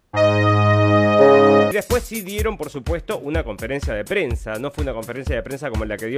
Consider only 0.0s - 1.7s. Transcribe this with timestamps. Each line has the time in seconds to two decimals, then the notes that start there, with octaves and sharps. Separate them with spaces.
0.13 G#2 D#5
1.19 C#3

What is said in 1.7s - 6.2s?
después sí dieron, por supuesto, una conferencia de prensa. No fue una conferencia de prensa como la que dio